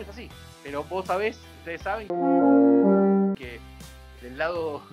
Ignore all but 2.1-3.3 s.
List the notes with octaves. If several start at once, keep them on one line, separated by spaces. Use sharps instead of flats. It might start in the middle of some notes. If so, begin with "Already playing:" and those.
Already playing: F3
C#4
A#2 C#4
G3